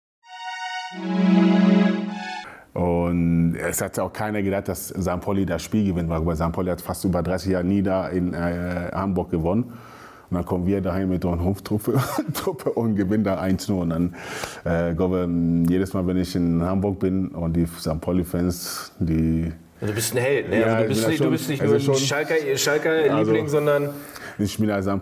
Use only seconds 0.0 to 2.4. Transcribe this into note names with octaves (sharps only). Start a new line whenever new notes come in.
F#5 A#5
F#3 G#3 E4 G#4
F#5 G#5 A5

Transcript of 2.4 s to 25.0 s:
Und es hatte auch keiner gedacht, dass St. Pauli das Spiel gewinnt, weil St. Pauli hat fast über 30 Jahre nie da in äh, Hamburg gewonnen. Und dann kommen wir dahin mit unserer Rumpftruppe Truppe und gewinnen da 1-0. Und dann, äh, glaube, jedes Mal, wenn ich in Hamburg bin und die St. Pauli-Fans, die Du bist ein Held. Ne? Ja, also du, bist nicht, da du schon- bist nicht also nur ein schon- Schalker, Also- Liebling, sondern Ich bin als St.